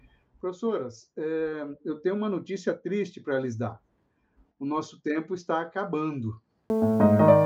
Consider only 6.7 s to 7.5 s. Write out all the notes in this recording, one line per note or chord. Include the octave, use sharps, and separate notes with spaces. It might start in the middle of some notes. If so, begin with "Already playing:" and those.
Already playing: A3
A2
G#2 D#5
D#3 D#5
D5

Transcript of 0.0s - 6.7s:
Professoras, é, eu tenho uma notícia triste para lhes dar. O nosso tempo está acabando,